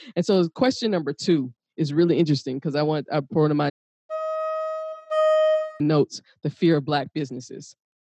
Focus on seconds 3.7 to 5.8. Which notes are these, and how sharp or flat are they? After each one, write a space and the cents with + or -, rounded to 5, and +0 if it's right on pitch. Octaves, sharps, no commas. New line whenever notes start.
D#5 +25
D#5 +5